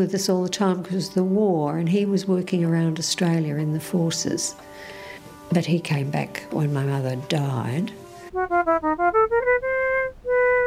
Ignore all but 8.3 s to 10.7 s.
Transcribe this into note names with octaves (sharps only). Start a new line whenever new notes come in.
F#4
F4
E4
D#4
F4
A4
A#4
C5
B4
C5
B4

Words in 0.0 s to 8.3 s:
with us all the time because of the war, and he was working around Australia in the forces. But he came back when my mother died.